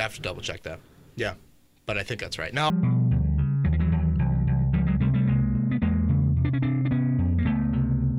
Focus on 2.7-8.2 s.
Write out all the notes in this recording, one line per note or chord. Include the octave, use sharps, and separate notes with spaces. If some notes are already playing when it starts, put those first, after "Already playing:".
Already playing: F3 G3
B2
D2
C#3
D#2 F#3
F3
E3 F#3
D#2
C2
C2
C#2 F3 G3
F#3 G#3
C3 G3 A3
G3 A3
C2 G#3 A#3
C3
B3
E2 G#3 A#3
C#3
C3
D4
C#4
C3 C4 D4
D4
C3 B3 C#4
F2
A#3
C#2 A3 B3
C3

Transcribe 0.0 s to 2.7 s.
have to double check that. Yeah, but I think that's right. No,